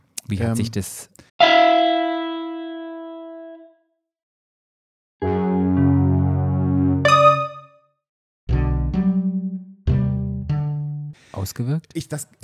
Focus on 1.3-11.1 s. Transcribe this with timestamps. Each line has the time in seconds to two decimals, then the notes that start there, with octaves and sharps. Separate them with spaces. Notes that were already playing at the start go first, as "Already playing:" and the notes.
1.40 E4 E5 F5
5.22 F#2 G#4
5.77 C#3
7.05 D5 D#6
8.49 B1 B2 D3
8.94 F#3 G3
9.87 D#2 C3 G3
10.49 D3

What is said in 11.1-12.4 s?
ausgewirkt? Ich das